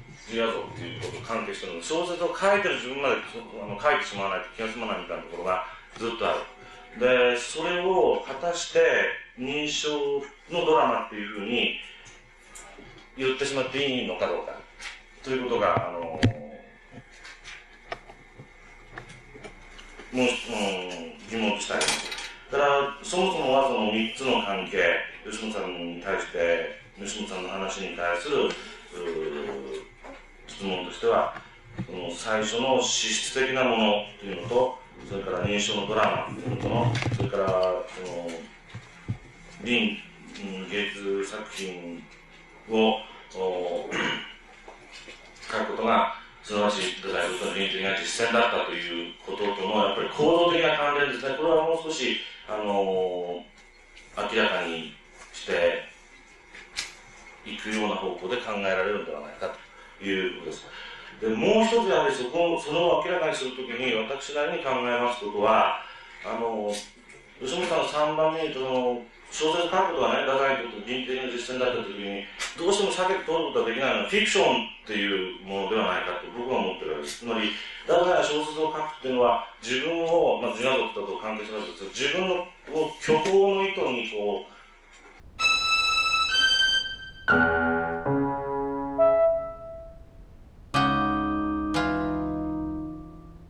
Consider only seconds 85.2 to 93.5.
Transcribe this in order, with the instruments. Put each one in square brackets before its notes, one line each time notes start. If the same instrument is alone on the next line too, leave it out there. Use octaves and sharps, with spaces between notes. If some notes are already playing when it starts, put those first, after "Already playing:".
[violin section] E6
G6
[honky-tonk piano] E2 F6 F#6
C#3
[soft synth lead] E5
[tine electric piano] C#2 D#6 G6 [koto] C#3 F#4 [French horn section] D#4 [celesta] D6
[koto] E3 F4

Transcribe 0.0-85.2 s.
自画像っていうことと関係してるので、小説を書いてる自分まであの書いてしまわないと気が済まないみたいなところがずっとある。で、それを果たして認証のドラマっていうふうに言ってしまっていいのかどうか。ということが、あの、もう、うん、疑問としたい。だから、そもそもはその3つの関係、吉本さんに対して、吉本さんの話に対する、う 質問としては、その最初の資質的なものっていうのと、それから認証のドラマっていうのと、それから、その、林芸術作品を書くことが、すなわち、太宰ことの倫理的な実践だったということとの、やっぱり構造的な関連ですね。これはもう少し、あの明らかにしていくような方向で考えられるんではないかということです。で、もう一つやはりそこ、それを明らかにするときに、私なりに考えますことは、あの、吉本さんの3番目に、その、小説書くことはね、太宰にとって倫理的な実践だったときに、どうしても避けて通ることができないのは、フィクションっていうものではないかと僕は思ってるわけです。つまり、太宰が小説を書くっていうのは、自分を、まあ、自我族と関係するわけですけど、自分のこう虚構の意図にこう、